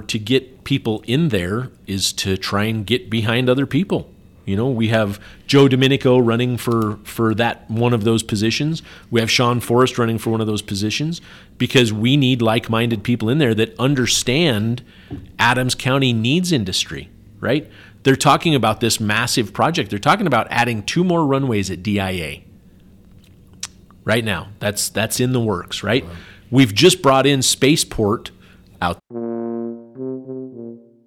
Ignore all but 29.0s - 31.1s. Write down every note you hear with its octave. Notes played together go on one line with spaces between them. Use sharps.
A#2
C3
C3
A#2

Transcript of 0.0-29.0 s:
to get people in there is to try and get behind other people. You know, we have Joe Domenico running for for that one of those positions. We have Sean Forrest running for one of those positions because we need like-minded people in there that understand Adams County needs industry, right? They're talking about this massive project. They're talking about adding two more runways at DIA. Right now. That's that's in the works, right? We've just brought in Spaceport out